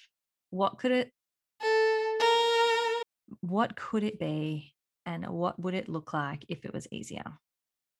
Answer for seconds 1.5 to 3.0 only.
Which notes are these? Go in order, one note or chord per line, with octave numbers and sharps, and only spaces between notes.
A4
A#4